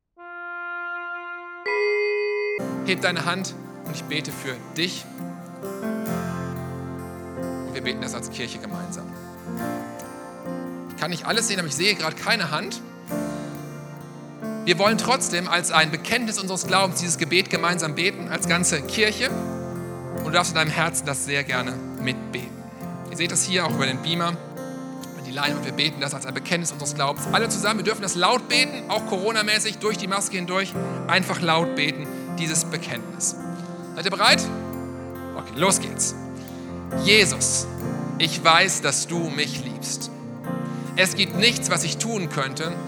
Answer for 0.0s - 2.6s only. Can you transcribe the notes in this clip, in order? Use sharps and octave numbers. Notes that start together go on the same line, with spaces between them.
F4
G#4 B4 B5 B6 C7 D#7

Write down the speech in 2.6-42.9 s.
Heb deine Hand und ich bete für dich. Und beten das als Kirche gemeinsam. Ich kann nicht alles sehen, aber ich sehe gerade keine Hand. Wir wollen trotzdem als ein Bekenntnis unseres Glaubens dieses Gebet gemeinsam beten, als ganze Kirche. Und du darfst in deinem Herzen das sehr gerne mitbeten. Ihr seht das hier auch über den Beamer, die Leinwand. Wir beten das als ein Bekenntnis unseres Glaubens. Alle zusammen, wir dürfen das laut beten, auch Corona-mäßig durch die Maske hindurch. Einfach laut beten, dieses Bekenntnis. Seid ihr bereit? Okay, los geht's. Jesus, ich weiß, dass du mich liebst. Es gibt nichts, was ich tun könnte,